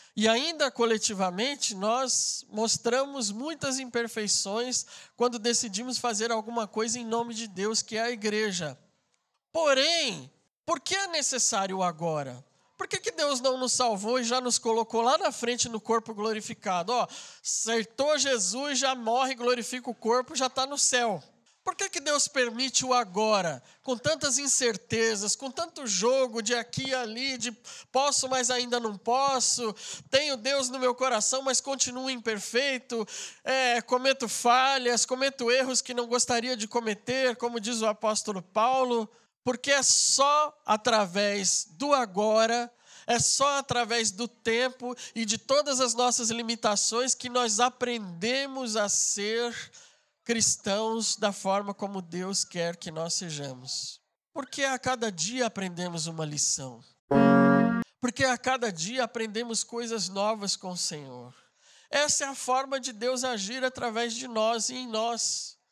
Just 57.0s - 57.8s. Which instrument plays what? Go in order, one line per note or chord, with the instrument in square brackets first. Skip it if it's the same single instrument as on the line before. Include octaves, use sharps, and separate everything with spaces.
[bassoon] C#3 [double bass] F#3 A#3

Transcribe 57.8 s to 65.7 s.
Porque a cada dia aprendemos coisas novas com o Senhor. Essa é a forma de Deus agir através de nós e em nós.